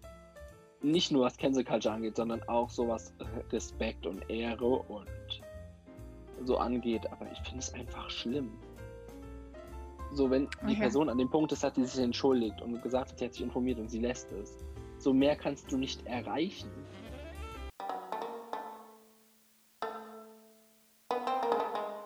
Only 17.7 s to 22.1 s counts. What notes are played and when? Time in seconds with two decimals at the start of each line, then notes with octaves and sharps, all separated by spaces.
17.80 G3
17.89 F#3
18.12 A3
18.22 A#3
18.53 A3
19.82 A3
21.11 B3
21.27 C4
21.43 A#3
21.52 G#3
21.60 A3
21.75 G#3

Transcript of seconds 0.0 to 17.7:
Nicht nur was Cancel Culture angeht, sondern auch so was Respekt und Ehre und so angeht. Aber ich finde es einfach schlimm. So, wenn die Okay. Person an dem Punkt ist, hat sie sich entschuldigt und gesagt hat, sie hat sich informiert und sie lässt es. So mehr kannst du nicht erreichen.